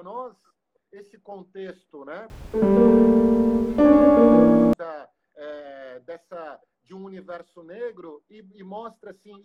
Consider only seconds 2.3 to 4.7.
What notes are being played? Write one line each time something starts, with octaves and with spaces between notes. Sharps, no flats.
A3
G3
A#3
A3
D4
C#4
D4
C#4
A#3
E3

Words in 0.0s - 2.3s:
nós esse contexto, né,